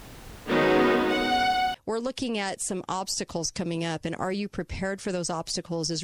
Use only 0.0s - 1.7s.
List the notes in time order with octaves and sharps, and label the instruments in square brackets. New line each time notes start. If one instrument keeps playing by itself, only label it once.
[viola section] D#3 F#3 G#3 B3 C#4 D#4
F#5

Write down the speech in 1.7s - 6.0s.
We're looking at some obstacles coming up and are you prepared for those obstacles is